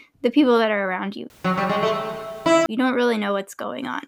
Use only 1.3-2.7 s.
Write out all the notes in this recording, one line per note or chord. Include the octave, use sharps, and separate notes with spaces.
F#3
G3
G#3
A3
E4